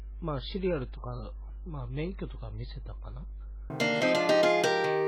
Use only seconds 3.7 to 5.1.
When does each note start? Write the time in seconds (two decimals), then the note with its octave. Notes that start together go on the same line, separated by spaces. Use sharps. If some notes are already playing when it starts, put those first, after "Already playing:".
Already playing: D2 C3 D#3
3.80 A#3 D4
4.01 G#2 F3 C4 D#4
4.15 D4 F4
4.29 D#4 G4
4.43 F4 G#4
4.63 G4 A#4
4.84 D#3